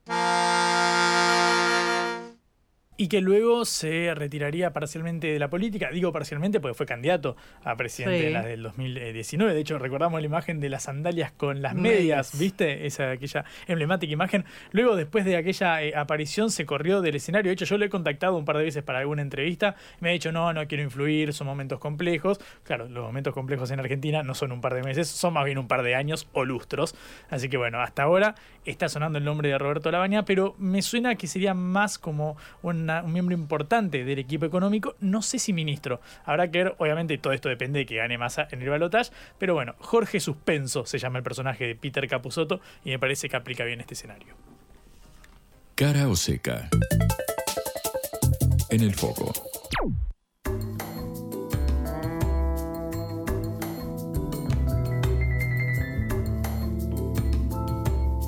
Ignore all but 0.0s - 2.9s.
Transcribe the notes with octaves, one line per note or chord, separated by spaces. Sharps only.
F3 A#3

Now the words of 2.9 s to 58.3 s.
Y que luego se retiraría parcialmente de la política, digo parcialmente porque fue candidato a presidente en la del 2019, de hecho recordamos la imagen de las sandalias con las medias, ¿viste? Esa aquella emblemática imagen. Luego después de aquella eh, aparición se corrió del escenario, de hecho yo lo he contactado un par de veces para alguna entrevista, me ha dicho, "No, no quiero influir, son momentos complejos." Claro, los momentos complejos en Argentina no son un par de meses, son más bien un par de años o lustros. Así que bueno, hasta ahora está sonando el nombre de Roberto Labaña, pero me suena que sería más como un miembro importante del equipo económico, no sé si ministro. Habrá que ver, obviamente todo esto depende de que gane masa en el balotaje, pero bueno, Jorge Suspenso se llama el personaje de Peter Capusotto y me parece que aplica bien este escenario. Cara o seca. En el foco.